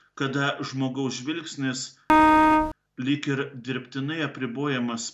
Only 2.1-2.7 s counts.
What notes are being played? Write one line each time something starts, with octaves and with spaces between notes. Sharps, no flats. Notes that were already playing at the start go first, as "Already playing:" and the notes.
Already playing: D#4